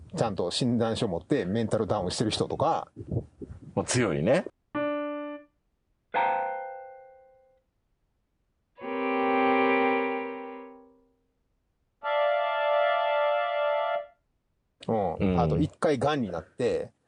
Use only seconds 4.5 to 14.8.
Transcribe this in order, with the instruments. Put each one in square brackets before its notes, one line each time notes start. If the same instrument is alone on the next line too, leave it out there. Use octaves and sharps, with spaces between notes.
[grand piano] D4
[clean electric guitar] B4 C5 F5 G5 A5 A#5
[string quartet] C4 G4 A#4 B4 C#5
[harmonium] D5 E5 F5 A5